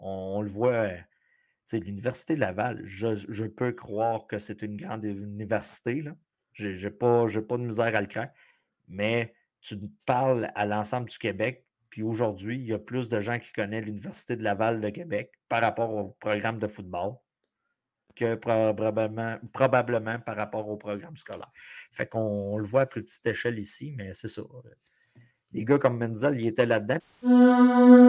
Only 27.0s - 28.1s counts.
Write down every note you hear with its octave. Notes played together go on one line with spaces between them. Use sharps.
B3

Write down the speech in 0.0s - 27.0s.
On, le voit, euh, l'Université Laval, je, peux croire que c'est une grande université. Je n'ai pas, pas de misère à le craindre. Mais tu parles à l'ensemble du Québec, puis aujourd'hui, il y a plus de gens qui connaissent l'Université de Laval de Québec par rapport au programme de football que probablement, probablement par rapport au programme scolaire. Fait qu'on le voit à plus petite échelle ici, mais c'est ça des gars comme Menzel, il était là-dedans.